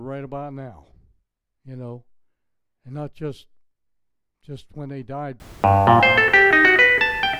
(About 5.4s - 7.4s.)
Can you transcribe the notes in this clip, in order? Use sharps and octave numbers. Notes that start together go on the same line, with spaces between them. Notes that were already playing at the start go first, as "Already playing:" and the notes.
G2
A#2
C5
A4
G4
D#4
F#4
B4
A5
G5